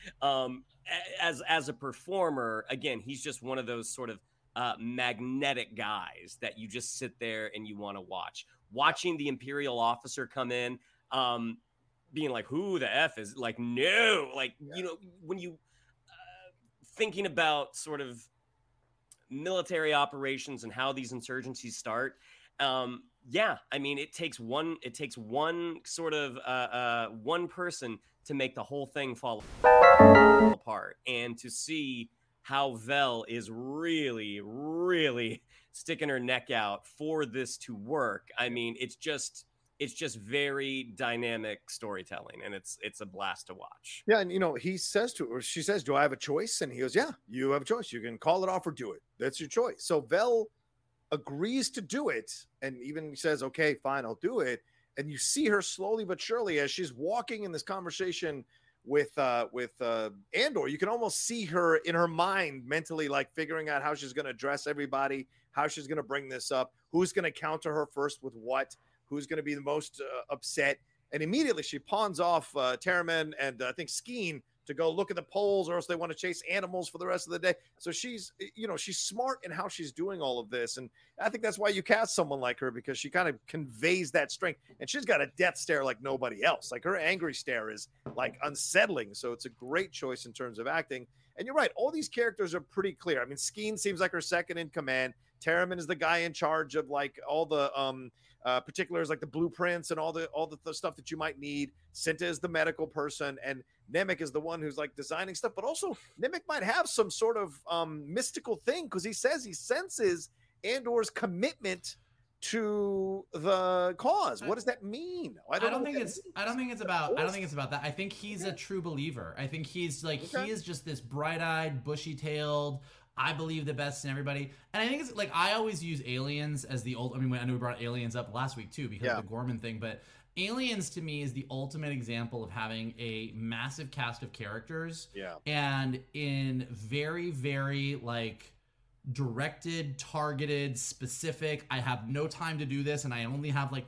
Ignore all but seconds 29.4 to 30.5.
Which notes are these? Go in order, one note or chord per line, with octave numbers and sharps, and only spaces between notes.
B4 D#5 G5 A5
C5 C#5 F5 E6 B6
G2 A3 C#4 C#5 D#5 A5
G#4 A#5 F6 B6
A3